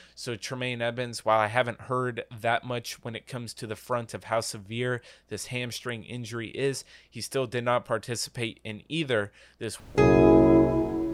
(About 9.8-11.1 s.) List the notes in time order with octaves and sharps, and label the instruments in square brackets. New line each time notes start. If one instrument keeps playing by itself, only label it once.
[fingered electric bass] C2 A#2 [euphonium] F#2 [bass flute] E4 [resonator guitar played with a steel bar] G#4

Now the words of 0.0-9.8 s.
So, Tremaine Edmunds, while I haven't heard that much when it comes to the front of how severe this hamstring injury is, he still did not participate in either this